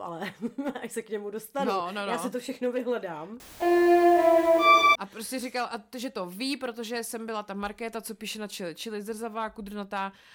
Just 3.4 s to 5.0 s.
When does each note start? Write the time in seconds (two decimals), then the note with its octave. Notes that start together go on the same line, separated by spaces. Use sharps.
3.61 F4
4.16 E4
4.59 D6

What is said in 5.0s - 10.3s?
A prostě říkal, a to, že to ví, protože jsem byla ta Markéta, co píše na čili, čili zrzavá, kudrnatá